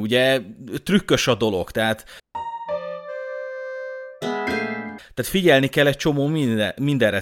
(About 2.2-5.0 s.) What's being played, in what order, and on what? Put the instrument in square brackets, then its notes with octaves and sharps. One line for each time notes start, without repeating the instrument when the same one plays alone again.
[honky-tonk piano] A#5
[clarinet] F3 [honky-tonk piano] D5
[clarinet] C5
[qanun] G#3 B3 [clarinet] E5
[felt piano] A#1 A3 [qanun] F5 G#5 [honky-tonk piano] G6 C7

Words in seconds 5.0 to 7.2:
tehát figyelni kell egy csomó minden, mindenre.